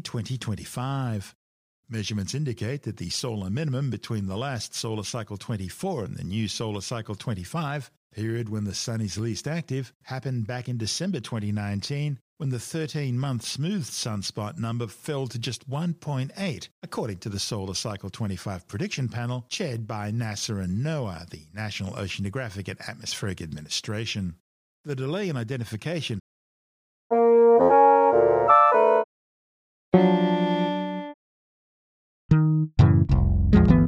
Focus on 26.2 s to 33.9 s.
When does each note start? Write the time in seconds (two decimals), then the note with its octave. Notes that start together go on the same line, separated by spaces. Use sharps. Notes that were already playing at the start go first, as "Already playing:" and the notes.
27.11 A#3
27.59 F2
27.70 C#4 A#4 G#5
28.12 D2 A#2 A#4
28.48 D5 F5 A5 D6 E6
28.72 A3 D4 A#4 B4
29.94 F3 F#3 D4
32.31 D#3
32.79 F#2 A2 C#3 E3
33.09 F1 C2
33.53 A#1 E2 F3 G#3
33.68 G1 D2 E3 B3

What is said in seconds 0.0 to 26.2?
2025. Measurements indicate that the solar minimum between the last solar cycle 24 and the new solar cycle 25, period when the Sun is least active, happened back in December 2019 when the 13 month smooth sunspot number fell to just 1.8, according to the Solar Cycle 25 prediction panel chaired by NASA and NOAA, the National Oceanographic and Atmospheric Administration. The delay in identification